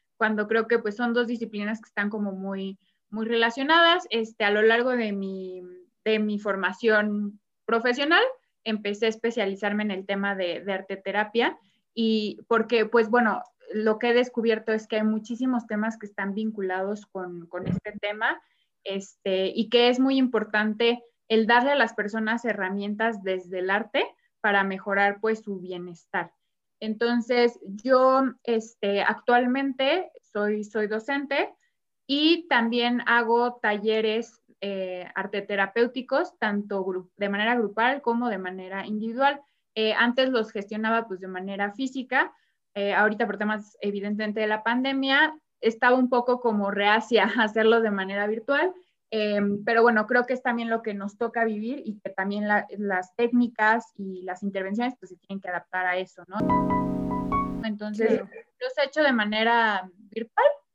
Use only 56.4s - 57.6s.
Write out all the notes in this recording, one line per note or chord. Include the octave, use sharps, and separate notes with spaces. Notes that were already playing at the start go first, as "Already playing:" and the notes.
Already playing: C#3 F#3 B3 D#4
B5
B5
B5
C#6